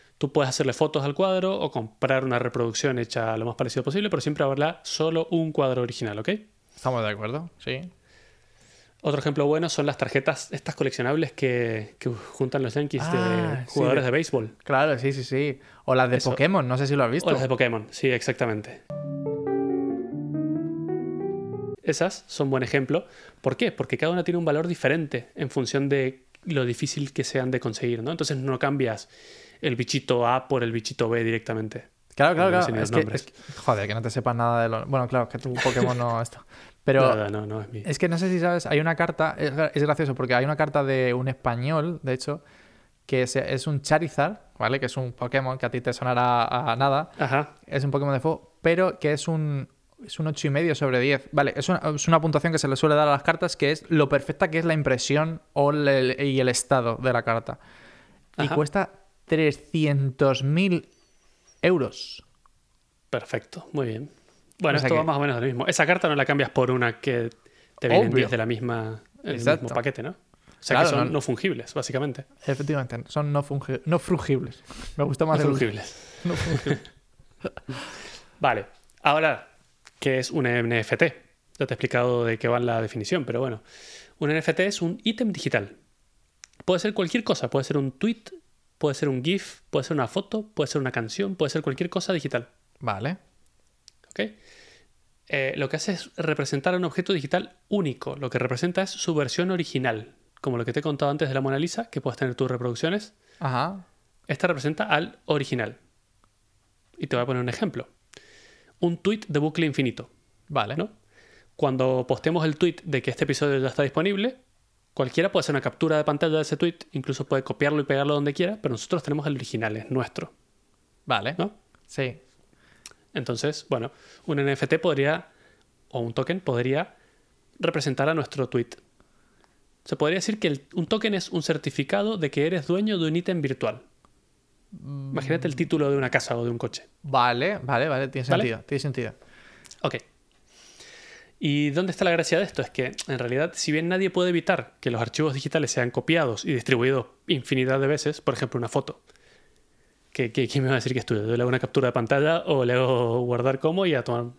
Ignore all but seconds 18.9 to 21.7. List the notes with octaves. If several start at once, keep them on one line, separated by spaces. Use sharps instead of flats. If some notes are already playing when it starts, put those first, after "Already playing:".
Already playing: D3 F#3 D5
C#4
C3 A4
C#4 G4
C#4 F#4
A#3 F4
D3 D4
A#3 D#4
D#3 E4
D#3
F#4
B3
F#3 G4
A#2
G#4